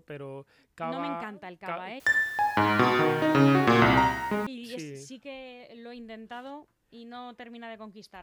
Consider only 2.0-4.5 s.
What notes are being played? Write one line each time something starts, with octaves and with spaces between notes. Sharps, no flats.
A6
G#5
G#2
B2
D#3
D#4
C#3
F#4
A#2
C2
A#5
G#3